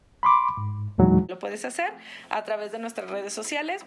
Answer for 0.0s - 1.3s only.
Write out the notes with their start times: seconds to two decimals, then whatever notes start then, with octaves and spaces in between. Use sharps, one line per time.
0.23 B5 C6 D6
0.57 G#2
0.98 E2 A#2 E3 F#3 G#3 D#4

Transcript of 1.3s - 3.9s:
lo puedes hacer a través de nuestras redes sociales,